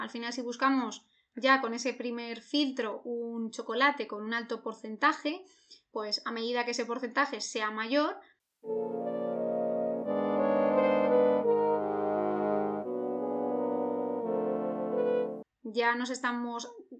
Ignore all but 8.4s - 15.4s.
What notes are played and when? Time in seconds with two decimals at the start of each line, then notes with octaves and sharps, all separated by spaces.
8.65 C#3 F3 A#3 C#4 A4
9.00 D5
9.35 D#5
10.04 G#2 D#3 G#3 B3 D4 D5
10.39 C#5
10.73 C5
11.09 B4
11.43 G#2 D#3 G#3 A#4
11.78 G4
12.13 F#4
12.48 G4
12.83 A#2 F#3 B3 D4 F#4
13.18 G#4
13.53 A#4
14.22 D3 F3 A3 C4
14.91 B4